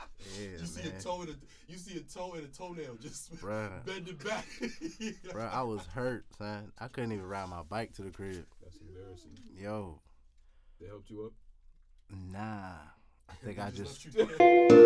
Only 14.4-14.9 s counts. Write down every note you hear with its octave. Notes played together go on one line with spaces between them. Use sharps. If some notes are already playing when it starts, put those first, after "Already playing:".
Already playing: F4 B4
D4 A#4